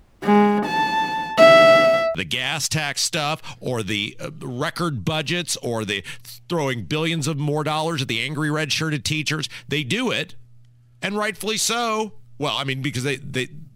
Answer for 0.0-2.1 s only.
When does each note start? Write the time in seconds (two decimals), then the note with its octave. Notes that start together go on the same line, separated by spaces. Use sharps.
0.23 G#3
0.66 A5
1.38 E5